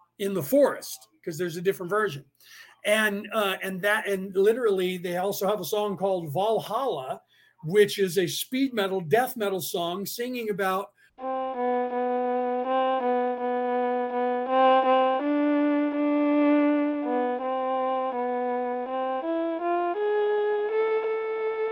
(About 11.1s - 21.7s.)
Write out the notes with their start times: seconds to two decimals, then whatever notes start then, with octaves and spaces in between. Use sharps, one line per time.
11.20 C4
11.57 B3
11.94 B3
12.67 C4
13.03 B3
13.40 B3
14.13 B3
14.49 C4
14.86 C4
15.22 D4
15.96 D4
17.05 B3
17.42 C4
18.15 B3
18.89 C4
19.25 E4
19.62 F4
19.98 G#4
20.71 A4
21.08 A4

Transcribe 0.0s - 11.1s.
in the forest because there's a different version. And uh, and that and literally they also have a song called Valhalla, which is a speed metal, death metal song singing about